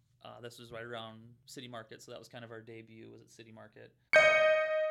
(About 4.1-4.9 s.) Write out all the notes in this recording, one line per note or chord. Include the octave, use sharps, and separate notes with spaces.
D#5 G6 C#7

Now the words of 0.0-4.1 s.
uh, this was right around City Market. So that was kind of our debut. Was at City Market.